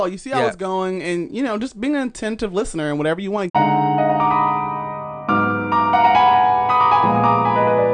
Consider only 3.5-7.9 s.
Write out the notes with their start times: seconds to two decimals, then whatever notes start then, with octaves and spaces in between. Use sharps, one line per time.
3.54 D3 G#3 D#4 F#5 A#5
3.98 D#5 F#5
4.09 F#5 A#5
4.20 A#5 D6
4.30 B5 D#6
5.28 G#2 F#3 B3 D#4 D6 F6
5.72 A#5 D6
5.93 F#5 A#5
6.04 F#5 A#5
6.15 G#5 B5
6.69 B5 D#6
6.80 A#5 D6
6.91 G#5 B5
7.03 A#2 F3 G#3 B3
7.15 D#6
7.24 A#5 D6
7.45 G#5 B5
7.56 B4 D#5
7.67 B4 D#5
7.78 D5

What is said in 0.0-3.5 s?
You see how Yeah. it's going, and you know, just being an attentive listener and whatever you want to